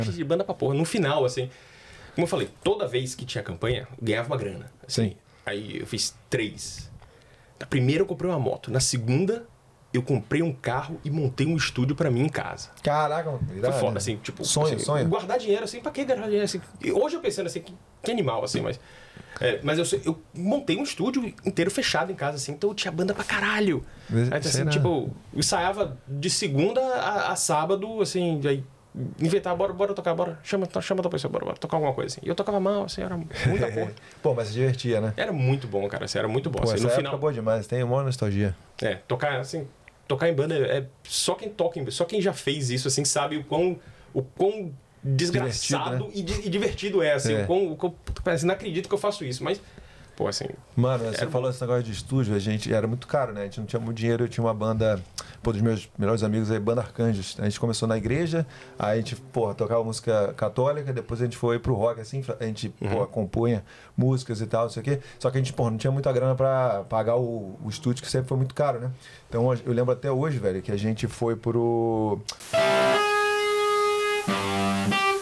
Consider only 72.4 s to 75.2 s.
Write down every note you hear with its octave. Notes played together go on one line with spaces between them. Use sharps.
G3 E5
G#4
G2
G4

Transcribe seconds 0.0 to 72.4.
baixista de banda pra porra. No final, assim, como eu falei, toda vez que tinha campanha, eu ganhava uma grana. assim. Sim. Aí eu fiz três. Na primeira eu comprei uma moto. Na segunda, eu comprei um carro e montei um estúdio pra mim em casa. Caraca, mano, Foi foda, né? assim, tipo. Sonho, assim, sonho. Guardar dinheiro, assim, pra que guardar dinheiro, assim? Hoje eu pensando assim, que, que animal, assim, mas. é, mas eu, eu montei um estúdio inteiro fechado em casa, assim, então eu tinha banda pra caralho. Mas Aí, assim, tipo, eu ensaiava de segunda a, a sábado, assim, aí inventava, bora, bora tocar, bora, chama, chama outra pessoa, bora, bora tocar alguma coisa, assim. E eu tocava mal, assim, era muita porra. Pô, mas se divertia, né? Era muito bom, cara, assim, era muito bom. Pô, assim, no final. boa demais, tem uma nostalgia. É, tocar assim, tocar em banda é, é só quem toca, em, só quem já fez isso assim sabe o quão o quão desgraçado né? e, e divertido é assim, É. o quão, o quão assim, não acredito que eu faço isso, mas pô, assim, Mano, você Era falou esse negócio de estúdio, a gente era muito caro, né? A gente não tinha muito dinheiro, eu tinha uma banda, pô, dos meus melhores amigos aí, banda Arcanjos. A gente começou na igreja, aí a gente, pô, tocava música católica, depois a gente foi pro rock, assim, a gente, pô, compunha músicas e tal, não sei o quê. Só que a gente, pô, não tinha muita grana pra pagar o, o estúdio, que sempre foi muito caro, né? Então eu lembro até hoje, velho, que a gente foi pro.